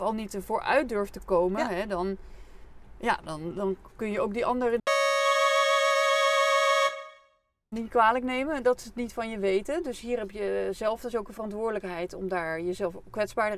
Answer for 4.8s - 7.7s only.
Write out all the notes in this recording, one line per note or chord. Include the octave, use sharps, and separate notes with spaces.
C#5 D#5 C#6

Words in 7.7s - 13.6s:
niet kwalijk nemen. Dat ze het niet van je weten. Dus hier heb je zelf dus ook een verantwoordelijkheid om daar jezelf kwetsbaarder